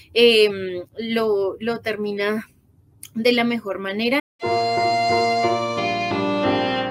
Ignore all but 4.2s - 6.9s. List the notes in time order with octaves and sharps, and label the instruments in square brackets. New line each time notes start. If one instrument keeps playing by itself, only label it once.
[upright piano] A#2 A#3 F4 A#4 [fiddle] F5
[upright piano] A#2 A#3 F4 A#4
A#2 A#3 F4 A#4
[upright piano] A#2 A#3 F4 A#4 [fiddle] D5
[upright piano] A#1 A#2 G3 [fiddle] F4
[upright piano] A#1 A#2 G3 [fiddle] D4
[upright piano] A#1 A#2 G3 [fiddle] C4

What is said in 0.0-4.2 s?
em, lo, lo termina de la mejor manera.